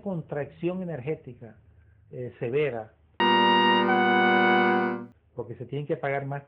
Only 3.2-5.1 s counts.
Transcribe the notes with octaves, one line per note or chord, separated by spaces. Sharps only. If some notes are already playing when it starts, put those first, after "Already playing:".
Already playing: A#2 G3 B3 A#5
F#5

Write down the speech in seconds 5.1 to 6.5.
porque se tienen que pagar más